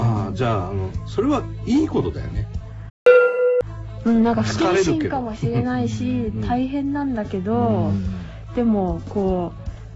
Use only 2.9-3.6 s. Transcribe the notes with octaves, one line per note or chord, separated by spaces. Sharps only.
B4